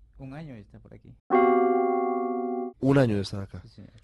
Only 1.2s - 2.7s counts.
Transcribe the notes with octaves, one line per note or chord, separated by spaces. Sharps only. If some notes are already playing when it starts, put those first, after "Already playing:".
B3 C4 F#4 G4 F5